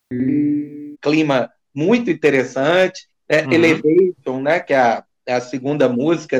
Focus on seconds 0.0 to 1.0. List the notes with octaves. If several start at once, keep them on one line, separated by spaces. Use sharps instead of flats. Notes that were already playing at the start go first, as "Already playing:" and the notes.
B2
C3
D3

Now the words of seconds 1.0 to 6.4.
clima muito interessante. Né? Uhum. Elevation, né? que é a, é a, segunda música,